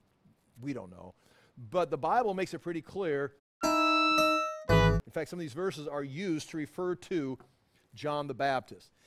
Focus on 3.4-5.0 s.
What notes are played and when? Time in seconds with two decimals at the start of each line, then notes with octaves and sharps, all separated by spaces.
3.63 D#4 E4 G#5 E6
4.18 D#5
4.69 G#1 E3 G#4 B4